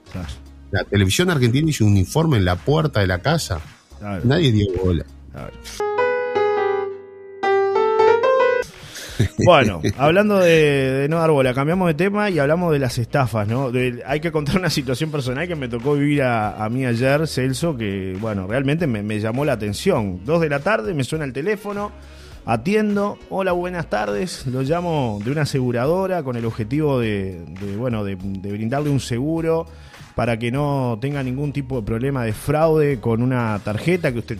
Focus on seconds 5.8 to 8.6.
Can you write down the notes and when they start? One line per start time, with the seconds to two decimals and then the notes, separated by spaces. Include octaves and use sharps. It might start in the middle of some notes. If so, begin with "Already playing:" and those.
Already playing: G#4
5.98 B4
6.35 G#4
6.57 G4
7.43 G4
7.75 A4
7.99 A4
8.07 A#4
8.23 C5
8.40 B4